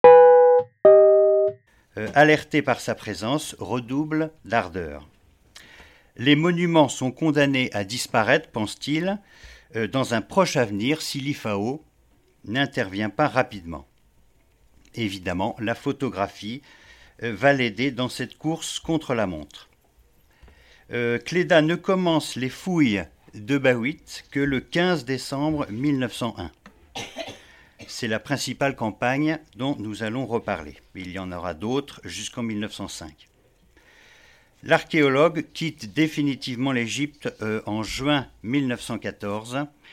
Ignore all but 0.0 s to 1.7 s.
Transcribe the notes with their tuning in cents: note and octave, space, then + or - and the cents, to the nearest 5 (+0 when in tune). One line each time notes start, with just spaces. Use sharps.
B4 +0 G#5 -15
G4 +0 D#5 -5